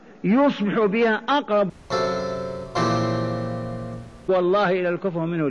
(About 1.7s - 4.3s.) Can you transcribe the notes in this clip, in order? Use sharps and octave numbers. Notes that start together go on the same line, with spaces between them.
F#2 C3 A4 F5
A#2 C#3 E3 F3 C4 G4